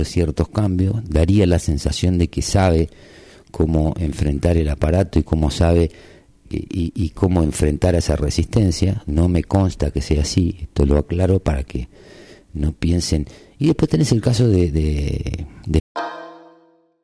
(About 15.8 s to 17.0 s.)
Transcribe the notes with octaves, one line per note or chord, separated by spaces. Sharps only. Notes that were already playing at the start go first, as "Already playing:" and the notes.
E3 D#4 F4